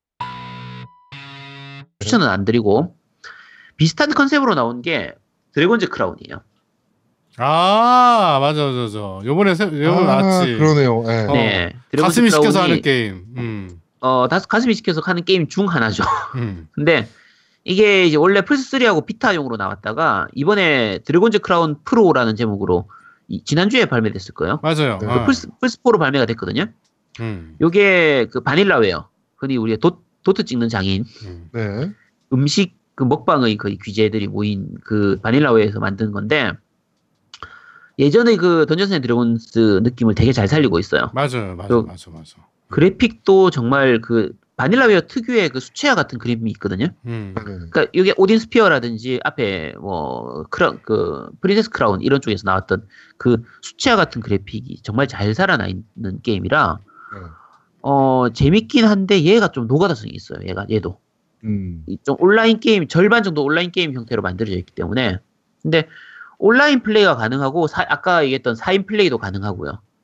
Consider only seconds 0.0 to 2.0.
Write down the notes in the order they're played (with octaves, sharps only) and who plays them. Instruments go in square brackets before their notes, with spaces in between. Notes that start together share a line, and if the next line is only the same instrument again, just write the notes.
[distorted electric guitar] B1 [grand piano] B5
[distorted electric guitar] C#3